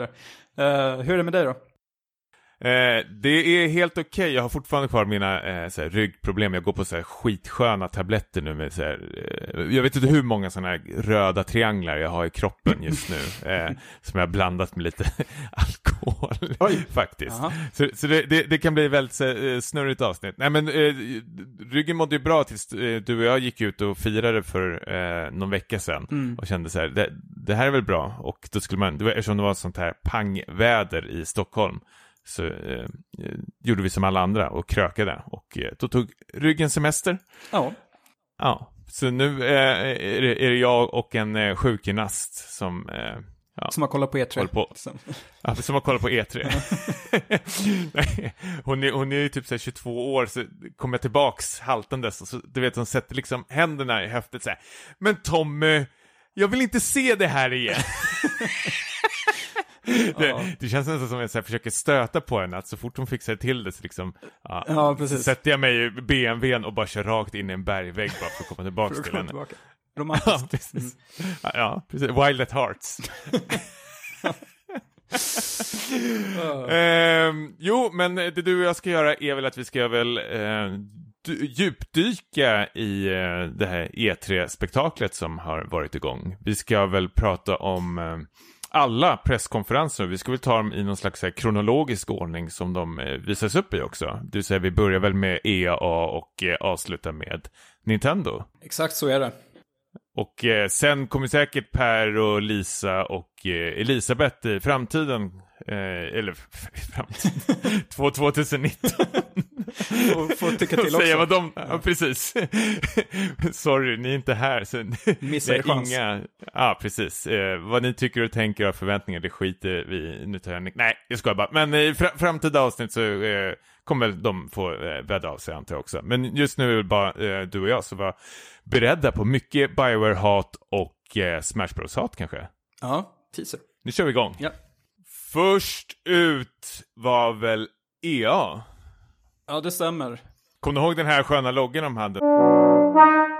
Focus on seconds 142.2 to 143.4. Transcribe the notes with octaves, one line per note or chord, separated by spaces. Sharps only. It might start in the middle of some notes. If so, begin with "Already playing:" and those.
Already playing: D4
B2 F#3
D#4